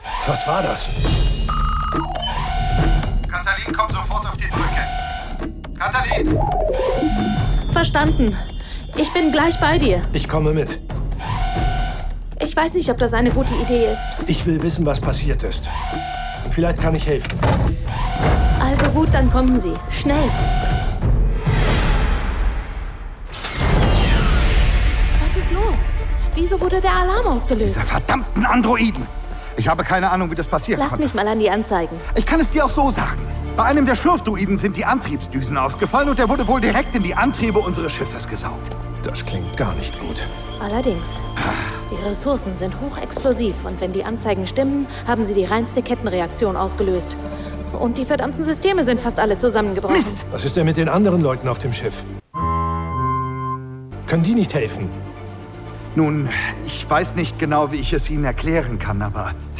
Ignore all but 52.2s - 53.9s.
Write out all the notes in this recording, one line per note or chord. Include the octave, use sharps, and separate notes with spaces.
E2 E3 C6
C3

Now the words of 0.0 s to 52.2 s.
Was war das? Katalin, komm sofort auf die Brücke. Katalin! Verstanden. Ich bin gleich bei dir. Ich komme mit. Ich weiß nicht, ob das eine gute Idee ist. Ich will wissen, was passiert ist. Vielleicht kann ich helfen. Also gut, dann kommen Sie. Schnell. Was ist los? Wieso wurde der Alarm ausgelöst? Diese verdammten Androiden! Ich habe keine Ahnung, wie das passieren Lass konnte. mich mal an die anzeigen. Ich kann es dir auch so sagen. Bei einem der Schurfdruiden sind die Antriebsdüsen ausgefallen und er wurde wohl direkt in die Antriebe unseres Schiffes gesaugt. Das klingt gar nicht gut. Allerdings. Die Ressourcen sind hochexplosiv und wenn die Anzeigen stimmen, haben sie die reinste Kettenreaktion ausgelöst. Und die verdammten Systeme sind fast alle zusammengebrochen. Mist! Was ist denn mit den anderen Leuten auf dem Schiff?